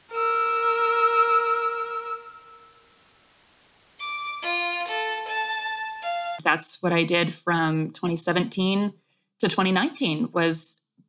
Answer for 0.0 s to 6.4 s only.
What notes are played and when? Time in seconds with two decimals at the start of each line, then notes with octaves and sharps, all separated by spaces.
0.11 A#4 E6
3.99 D6
4.42 F4
4.88 A4
5.28 A5
6.02 F5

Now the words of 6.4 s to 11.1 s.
that's what I did from 2017 to 2019 was